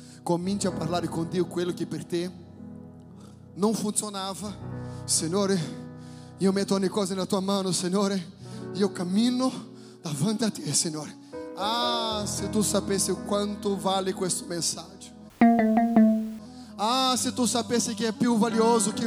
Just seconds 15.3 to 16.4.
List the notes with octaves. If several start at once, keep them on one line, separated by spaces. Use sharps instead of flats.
A#3
A3
A#3
A3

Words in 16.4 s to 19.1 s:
Ah, se tu sapessi che è più valioso che